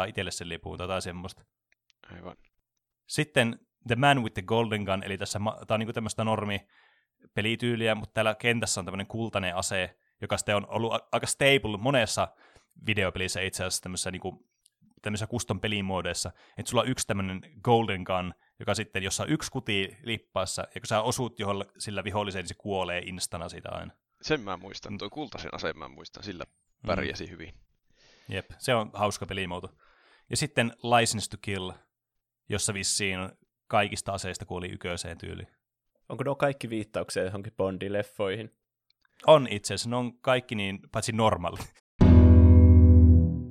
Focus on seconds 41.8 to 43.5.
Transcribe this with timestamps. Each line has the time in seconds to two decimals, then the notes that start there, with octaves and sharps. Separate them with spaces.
42.01 E2 G2 B2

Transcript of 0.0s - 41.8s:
itselle sen lipun tai jotain semmoista. Aivan. Sitten The Man with the Golden Gun, eli tässä tämä on niinku tämmöistä normi pelityyliä, mutta täällä kentässä on tämmöinen kultainen ase, joka sitten on ollut aika stable monessa videopelissä itse asiassa tämmöisessä niinku, tämmöisissä custom pelimuodeissa, että sulla on yksi tämmöinen Golden Gun, joka sitten, jossa on yksi kuti lippaassa, ja kun sä osut johon sillä viholliseen, niin se kuolee instana siitä aina. Sen mä muistan, tuo kultaisen aseen mä muistan, sillä pärjäsi mm. hyvin. Jep, se on hauska pelimuoto. Ja sitten License to Kill, jossa vissiin kaikista aseista kuoli yköiseen tyyliin. Onko nuo kaikki viittauksia johonkin Bondi-leffoihin? On itse asiassa, ne on kaikki niin, paitsi normaali,